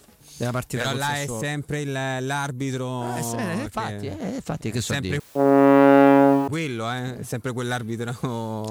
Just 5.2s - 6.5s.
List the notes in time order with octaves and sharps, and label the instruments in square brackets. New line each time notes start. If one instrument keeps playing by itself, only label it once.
[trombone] C#3